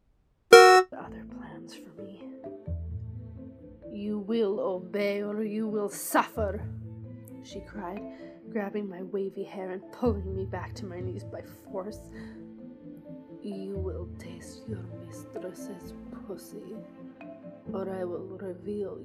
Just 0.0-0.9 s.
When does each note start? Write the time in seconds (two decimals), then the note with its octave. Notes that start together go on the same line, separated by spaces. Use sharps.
0.53 F#4 A#4 E6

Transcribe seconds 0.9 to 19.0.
other plans for me. You will obey or you will suffer, she cried, grabbing my wavy hair and pulling me back to my knees by force. You will taste your mistress's pussy, or I will reveal